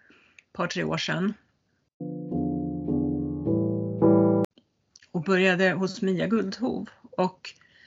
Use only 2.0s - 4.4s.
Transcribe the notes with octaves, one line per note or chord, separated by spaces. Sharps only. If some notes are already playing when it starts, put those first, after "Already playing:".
Already playing: D3 F3 B3
E2 D3 F3
E2 D3 F3
A2 E3 G3
A2 E3 G3